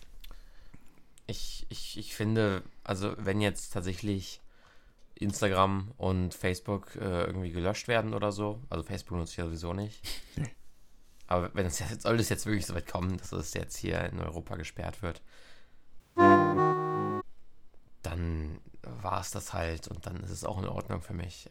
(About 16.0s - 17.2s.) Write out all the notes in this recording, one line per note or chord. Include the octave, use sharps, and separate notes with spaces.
G2 F4
D#3
D#3 F#4
D#3
G#2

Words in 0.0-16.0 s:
ich, ich, ich finde, also wenn jetzt tatsächlich Instagram und Facebook äh, irgendwie gelöscht werden oder so, also Facebook nutze ich ja sowieso nicht. Aber wenn es jetzt, soll es jetzt wirklich so weit kommen, dass es jetzt hier in Europa gesperrt wird,